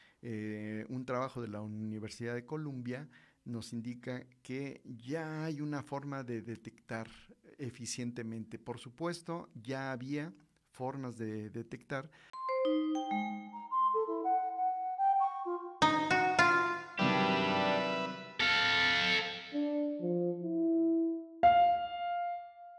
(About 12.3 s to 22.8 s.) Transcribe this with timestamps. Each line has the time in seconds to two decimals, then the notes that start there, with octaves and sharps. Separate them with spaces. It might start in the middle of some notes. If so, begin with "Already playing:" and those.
12.33 C6
12.49 C5
12.65 D#4
12.95 G5
13.11 G#3
13.53 A#5
13.71 C6
13.94 A4
14.07 E4
14.23 F#5
14.56 F#5
14.97 G5
15.20 C#6
15.45 F4
15.82 D#4
16.11 F#4
16.39 F4
16.99 C3 D#3 F#3 G3 D4 G4 B4 E5
18.40 A4 F5
19.54 D4
20.01 F3
20.43 E4
21.43 F5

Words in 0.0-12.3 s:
eh, un trabajo de la Universidad de Columbia, nos indica que ya hay una forma de detectar eficientemente. Por supuesto, ya había formas de detectar,